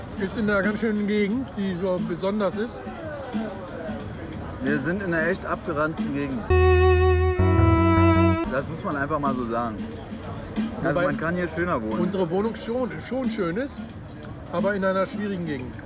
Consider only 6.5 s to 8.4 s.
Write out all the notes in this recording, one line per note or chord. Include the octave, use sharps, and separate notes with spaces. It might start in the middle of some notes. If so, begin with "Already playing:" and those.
Already playing: E2 F#4
F#2 E4
E2 G#2
F#2
F#2
F#2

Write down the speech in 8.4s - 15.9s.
Das muss man einfach mal so sagen. Also Wobei- man kann hier schöner wohnen. Unsere Wohnung schon, schon schön ist, aber in einer schwierigen Gegend.